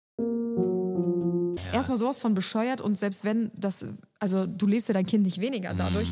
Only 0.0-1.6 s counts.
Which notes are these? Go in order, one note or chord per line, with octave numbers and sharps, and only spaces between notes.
A#3
F#3
F3
F3